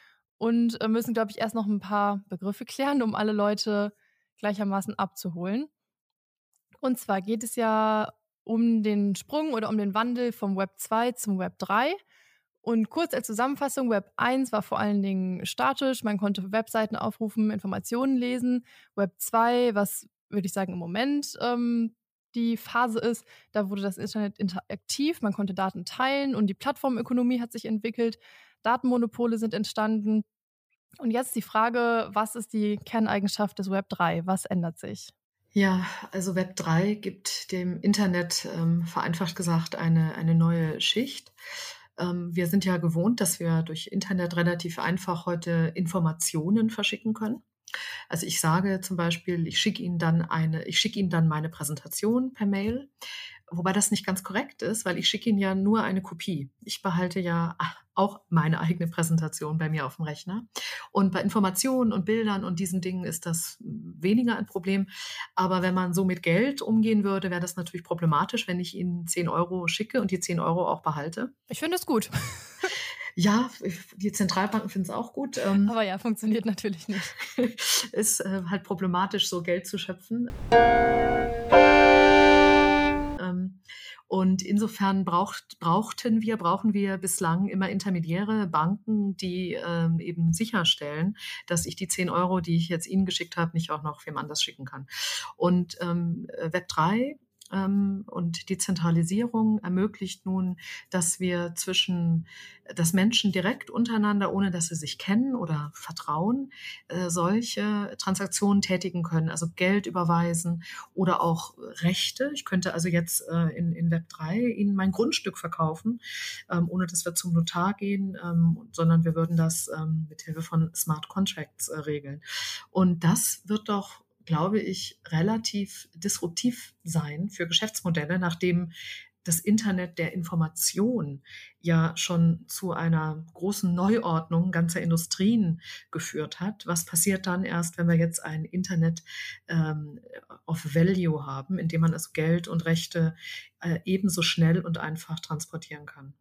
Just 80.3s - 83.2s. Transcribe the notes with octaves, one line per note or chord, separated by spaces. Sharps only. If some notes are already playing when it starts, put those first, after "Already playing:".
A2 C3 A#3 F#5
D4 G4 C5 F5